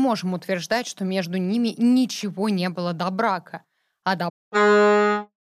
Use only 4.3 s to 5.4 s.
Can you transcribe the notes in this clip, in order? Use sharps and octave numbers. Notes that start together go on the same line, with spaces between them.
G#3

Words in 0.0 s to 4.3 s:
можем утверждать, что между ними ничего не было до брака, а до